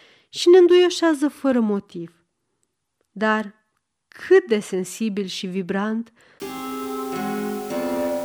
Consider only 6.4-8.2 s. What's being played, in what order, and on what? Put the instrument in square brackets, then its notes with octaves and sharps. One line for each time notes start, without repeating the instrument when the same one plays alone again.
[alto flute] C4 [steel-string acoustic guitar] G4 G#4
[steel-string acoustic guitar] F#3 G#3 [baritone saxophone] F#4
[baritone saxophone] F2 [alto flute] B3 [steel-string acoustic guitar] C4 [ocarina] D5